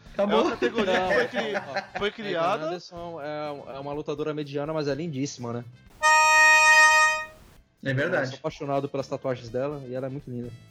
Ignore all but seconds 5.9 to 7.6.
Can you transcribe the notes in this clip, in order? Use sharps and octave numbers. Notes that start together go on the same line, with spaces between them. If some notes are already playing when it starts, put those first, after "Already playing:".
D#5 A#5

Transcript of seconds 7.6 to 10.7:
É verdade. Eu sou apaixonado pelas tatuagens dela e ela é muito linda.